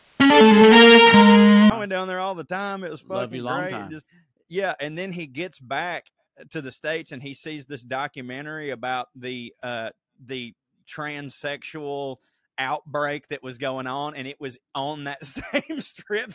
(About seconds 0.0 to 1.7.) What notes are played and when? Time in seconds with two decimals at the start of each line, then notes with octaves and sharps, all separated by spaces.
0.20 C#4
0.30 D4 A4
0.41 A3
0.51 G#3
0.61 A3
0.71 A#3 A#4
1.14 G#3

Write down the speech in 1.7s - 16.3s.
Uh-huh. went down there all the time. It was Love fucking you long great. time. Just- yeah, and then he gets back to the states and he sees this documentary about the uh the transsexual outbreak that was going on and it was on that same strip